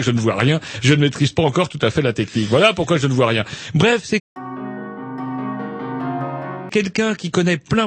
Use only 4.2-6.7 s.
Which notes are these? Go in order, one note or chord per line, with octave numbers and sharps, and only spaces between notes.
C3 F#4
G#3
D#3
C3
C3 F#4
G#3
D#3
C3
C#3 F4
C#4 D#4
F#3 F#4